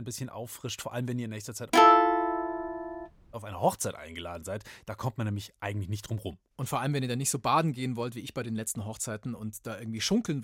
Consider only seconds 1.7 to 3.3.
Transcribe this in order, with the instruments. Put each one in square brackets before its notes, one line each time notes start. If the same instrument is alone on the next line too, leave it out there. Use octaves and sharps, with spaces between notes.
[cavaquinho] E4 F4 A4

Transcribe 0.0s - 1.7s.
ein bisschen auffrischt, vor allem wenn ihr in nächster Zeit